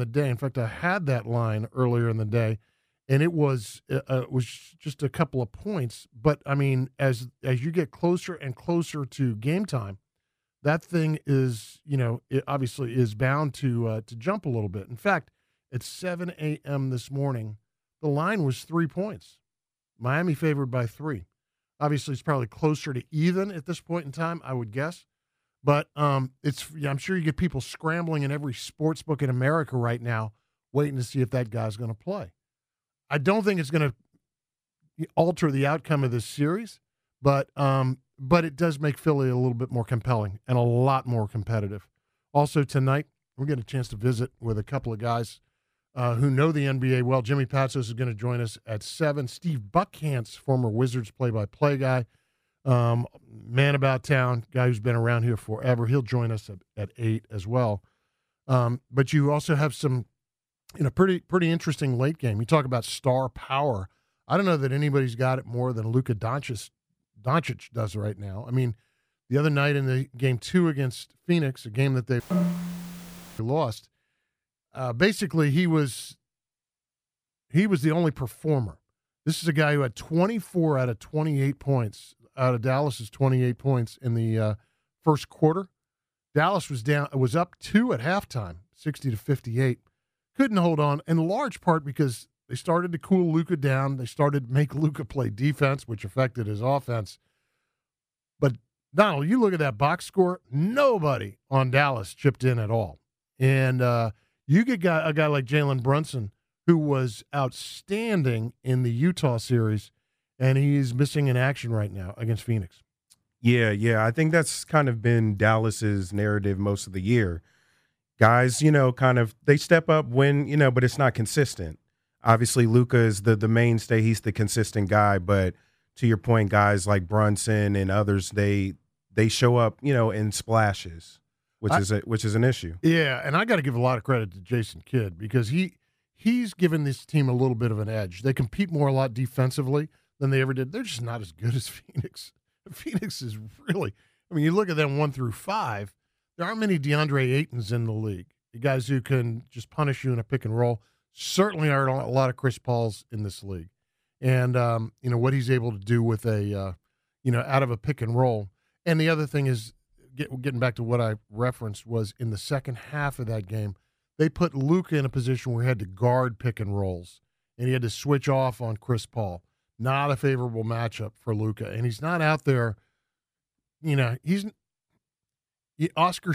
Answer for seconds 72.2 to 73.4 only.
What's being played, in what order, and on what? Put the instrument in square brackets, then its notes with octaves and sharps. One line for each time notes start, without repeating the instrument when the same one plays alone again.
[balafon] F3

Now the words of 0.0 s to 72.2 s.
the day. In fact, I had that line earlier in the day, and it was uh, uh was just a couple of points. But I mean, as as you get closer and closer to game time, that thing is you know it obviously is bound to uh, to jump a little bit. In fact, at 7 a.m. this morning, the line was three points. Miami favored by three. Obviously, it's probably closer to even at this point in time, I would guess. But um, it's I'm sure you get people scrambling in every sports book in America right now, waiting to see if that guy's going to play. I don't think it's going to alter the outcome of this series, but um, but it does make Philly a little bit more compelling and a lot more competitive. Also tonight, we get a chance to visit with a couple of guys uh, who know the NBA well. Jimmy Patsos is going to join us at seven. Steve Buckhantz, former Wizards play-by-play guy, um, man about town, guy who's been around here forever. He'll join us at, at eight as well. Um, but you also have some, you know, pretty pretty interesting late game. You talk about star power. I don't know that anybody's got it more than Luka Doncic, Doncic does right now. I mean, the other night in the game two against Phoenix, a game that they